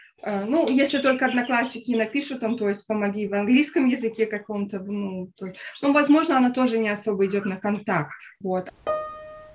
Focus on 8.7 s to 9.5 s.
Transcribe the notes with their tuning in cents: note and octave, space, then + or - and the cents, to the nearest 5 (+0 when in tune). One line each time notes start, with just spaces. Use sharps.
D#5 -15